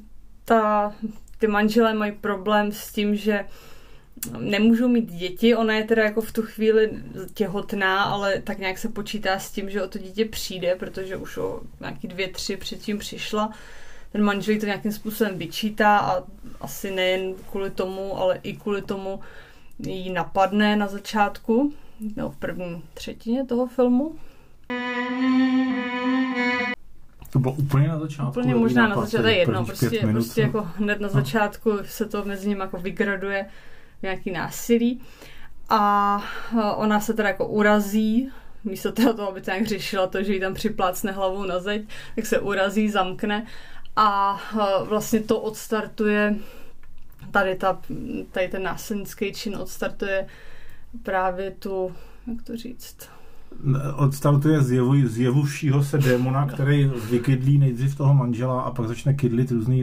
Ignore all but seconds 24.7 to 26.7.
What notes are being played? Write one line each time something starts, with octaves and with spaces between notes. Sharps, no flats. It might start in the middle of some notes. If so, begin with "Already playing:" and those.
Already playing: B3
C4
B3
C4
B3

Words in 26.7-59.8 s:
To bylo úplně na začátku? Úplně možná na začátku, to je jedno, prostě, minut, prostě jako hned na no. začátku se to mezi nimi jako vygraduje nějaký násilí. A ona se teda jako urazí, místo toho, aby to nějak řešila to, že jí tam připlácne hlavou na zeď, tak se urazí, zamkne a vlastně to odstartuje tady, ta, tady ten násilnický čin odstartuje právě tu, jak to říct, odstartuje zjevu, zjevuvšího se démona, který vykydlí nejdřív toho manžela a pak začne kydlit různý